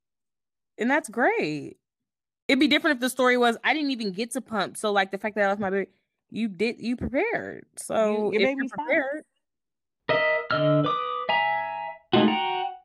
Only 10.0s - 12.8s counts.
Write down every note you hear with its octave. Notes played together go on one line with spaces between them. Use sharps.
A#4 D#5 E5
D3 D#5 E6 F6
B4 D6 D#6
E5 G#5 A#5
G#3 A3 D#4 F4 F#4
F#4 F#5 G5 A#5